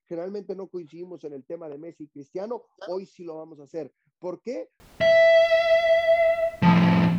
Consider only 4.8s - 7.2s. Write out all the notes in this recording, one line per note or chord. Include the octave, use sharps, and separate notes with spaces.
E5
A2 F3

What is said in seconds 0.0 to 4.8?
Generalmente no coincidimos en el tema de Messi y Cristiano, hoy sí lo vamos a hacer. ¿Por qué?